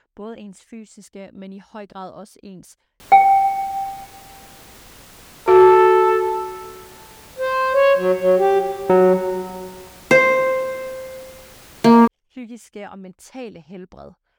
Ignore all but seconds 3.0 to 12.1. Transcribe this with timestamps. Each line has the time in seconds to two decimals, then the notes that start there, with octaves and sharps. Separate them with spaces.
3.12 G5
5.48 F#4 A4
7.39 C5
7.74 C#5
7.97 F#3
8.19 F#3
8.38 G4
8.90 F#3
10.11 C5
11.84 A#3